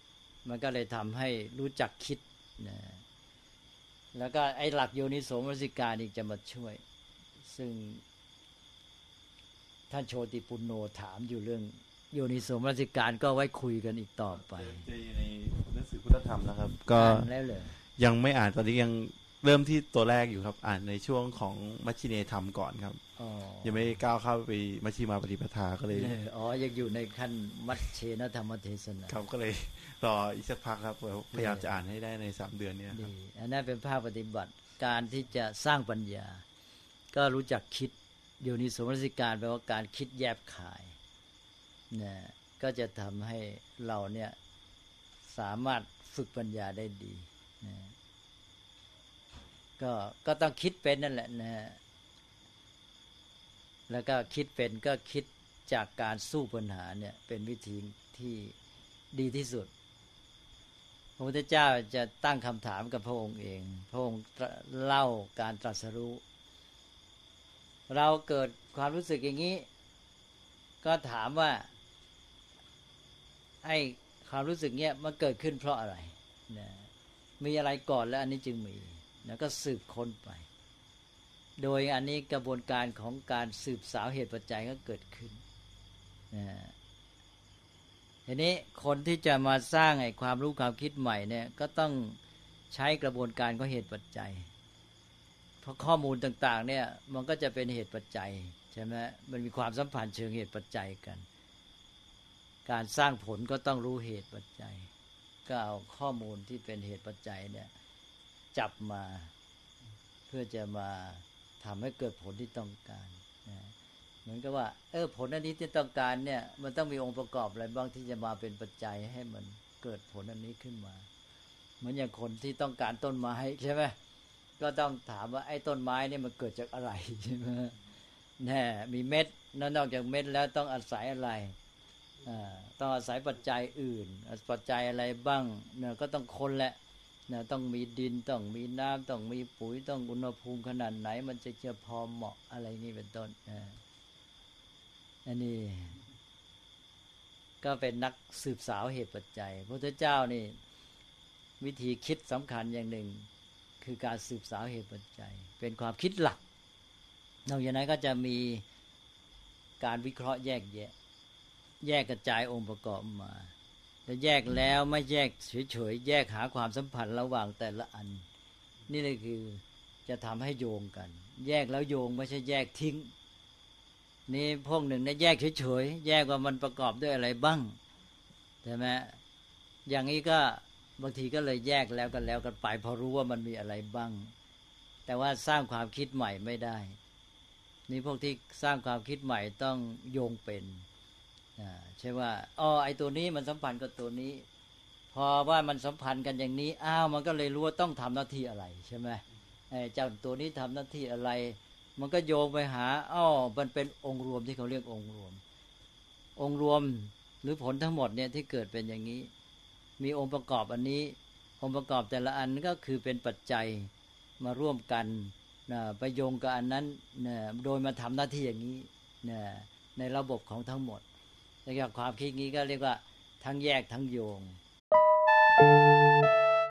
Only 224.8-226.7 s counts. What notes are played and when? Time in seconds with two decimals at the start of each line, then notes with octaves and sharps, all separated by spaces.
224.92 D#5 B5
225.28 A5
225.58 D3 A4 F5
226.23 E5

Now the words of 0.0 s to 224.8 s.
มันก็เลยทำให้รู้จักคิดนะแล้วก็ไอ้หลักโยนิโสมนสิการอีกจะมาช่วยซึ่งท่านโชติปุณโญถามอยู่เรื่องโยนิโสมนสิการก็ไว้คุยกันอีกต่อไปในหนังสือพุทธธรรมนะครับ ก็แล้วเลยยังไม่อ่านตอนนี้ยังเริ่มที่ตัวแรกอยู่ครับ อ่านในช่วงของมัชชิเนธรรมก่อนครับยังไม่ก้าวเข้าไปมัชชิมาปฏิปทาก็เลยอ๋อยังอยู่ในขั้นมัชเชนธรรมเทศนาครับก็เลยรออีกสักพักครับพยายามจะอ่านให้ได้ในสามเดือนเนี้ยดีอันนั้นเป็นภาพปฏิบัติการที่จะสร้างปัญญาก็รู้จักคิดอยู่ในสมรสิการแปลว่าการคิดแยบขายนะก็จะทำให้เราเนี่ยสามารถฝึกปัญญาได้ดีนะก็ก็ต้องคิดเป็นนั่นแหละนะแล้วก็คิดเป็นก็คิดจากการสู้ปัญหาเนี่ยเป็นวิธีที่ดีที่สุดพระพุทธเจ้าจะตั้งคำถามกับพระองค์เองพระองค์เล่าการตรัสรู้เราเกิดความรู้สึกอย่างนี้ก็ถามว่าไอ้ความรู้สึกเนี้ยมันเกิดขึ้นเพราะอะไรนะมีอะไรก่อนแล้วอันนี้จึงมีแล้วก็สืบค้นไปโดยอันนี้กระบวนการของการสืบสาวเหตุปัจจัยก็เกิดขึ้นนะทีนี้คนที่จะมาสร้างไอ้ความรู้ความคิดใหม่เนี่ยก็ต้องใช้กระบวนการของเหตุปัจจัยเพราะข้อมูลต่างๆเนี่ยมันก็จะเป็นเหตุปัจจัยใช่ไหมมันมีความสัมพันธ์เชิงเหตุปัจจัยกันการสร้างผลก็ต้องรู้เหตุปัจจัยก็เอาข้อมูลที่เป็นเหตุปัจจัยเนี่ยจับมาเพื่อจะมาทำให้เกิดผลที่ต้องการนะเหมือนกับว่า เออผลอันนี้ที่ต้องการเนี่ย มันต้องมีองค์ประกอบอะไรบ้างที่จะมาเป็นปัจจัยให้มันเกิดผลอันนี้ขึ้นมาเหมือนอย่างคนที่ต้องการต้นไม้ใช่ไหมก็ต้องถามว่าไอ้ต้นไม้เนี่ยมันเกิดจากอะไรใช่ไหมแน่มีเม็ดนอกจากเม็ดแล้วต้องอาศัยอะไรต้องอาศัยปัจจัยอื่นปัจจัยอะไรบ้างเนี่ยก็ต้องคนแหละนะต้องมีดินต้องมีน้ำต้องมีปุ๋ยต้องอุณหภูมิขนาดไหน มันจะจะพอเหมาะอะไรนี่เป็นต้นอันนี้ก็เป็นนักสืบสาวเหตุปัจจัยพระเจ้านี่วิธีคิดสำคัญอย่างหนึ่งคือการสืบสาวเหตุปัจจัย เป็นความคิดหลักนอกจากนั้นก็จะมีการวิเคราะห์แยกแยะแยกกระจายองค์ประกอบมาแต่แยกแล้วไม่แยกเฉยๆแยกหาความสัมพันธ์ระหว่างแต่ละอันนี่เลยคือจะทำให้โยงกันแยกแล้วโยงไม่ใช่แยกทิ้งนี่พวกหนึ่งเนี่ยแยกเฉยๆแยกว่ามันประกอบด้วยอะไรบ้างใช่ไหมอย่างนี้ก็บางทีก็เลยแยกแล้วกันแล้วกันไปพอรู้ว่ามันมีอะไรบ้างแต่ว่าสร้างความคิดใหม่ไม่ได้นี่พวกที่สร้างความคิดใหม่ต้องโยงเป็นใช่ว่าอ๋อไอตัวนี้มันสัมพันธ์กับตัวนี้พอว่ามันสัมพันธ์กันอย่างนี้อ้าวมันก็เลยรู้ว่าต้องทำหน้าที่อะไรใช่ไหมไอ้เจ้าตัวนี้ทำหน้าที่อะไรมันก็โยงไปหาอ๋อมันเป็นองค์รวมที่เขาเรียกองค์รวมองค์รวมหรือผลทั้งหมดเนี่ยที่เกิดเป็นอย่างนี้มีองค์ประกอบอันนี้องค์ประกอบแต่ละอันก็คือเป็นปัจจัยมาร่วมกันนะไปโยงกับอันนั้นนะโดยมาทำหน้าที่อย่างนี้นะในระบบของทั้งหมดแล้วก็ความคิดนี้ก็เรียกว่าทั้งแยกทั้งโยง